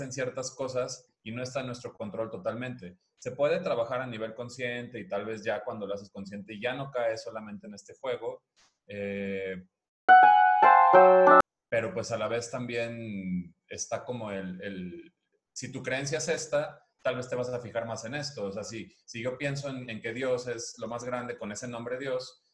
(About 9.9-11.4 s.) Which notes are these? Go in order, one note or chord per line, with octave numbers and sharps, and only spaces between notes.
F#5
G#5
C5 F5 G5 A5
F#3 G5
D4 E5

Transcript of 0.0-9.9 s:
en ciertas cosas y no está en nuestro control totalmente. Se puede trabajar a nivel consciente y tal vez ya cuando lo haces consciente ya no cae solamente en este juego, eh,